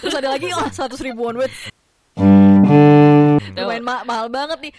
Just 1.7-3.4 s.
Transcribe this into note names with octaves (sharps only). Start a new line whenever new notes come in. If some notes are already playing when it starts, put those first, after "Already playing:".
G2
D3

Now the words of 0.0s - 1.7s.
Terus ada lagi Wah 100 ribuan Wait